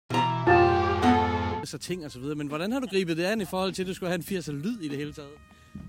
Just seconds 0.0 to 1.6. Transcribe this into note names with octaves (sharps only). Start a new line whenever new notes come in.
B2 E3 A#5
F2 G#2 F4 G4 A5
B3 A4 D#5 F#5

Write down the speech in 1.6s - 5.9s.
80'er ting og så videre. Men hvordan har du grebet det an i forhold til, at du skulle have en 80'er lyd i det hele taget?